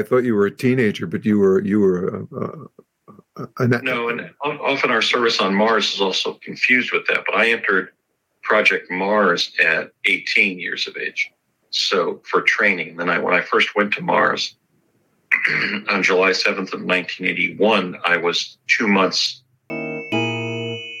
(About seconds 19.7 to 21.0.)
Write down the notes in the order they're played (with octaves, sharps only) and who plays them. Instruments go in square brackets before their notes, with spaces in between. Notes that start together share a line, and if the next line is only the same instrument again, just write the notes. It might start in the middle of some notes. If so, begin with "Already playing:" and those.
Already playing: [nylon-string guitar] D#3 A#3 C#4 E4 [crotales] C#7 E7
[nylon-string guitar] A#2 A#3 E4 G#4 [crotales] D#7 F#7